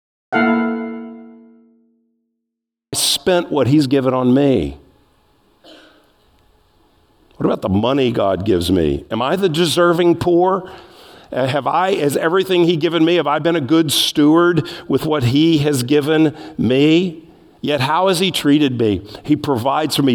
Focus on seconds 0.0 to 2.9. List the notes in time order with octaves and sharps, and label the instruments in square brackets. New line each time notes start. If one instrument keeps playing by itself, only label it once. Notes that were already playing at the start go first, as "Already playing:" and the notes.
[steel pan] A#3 E4 A4 F5 F#5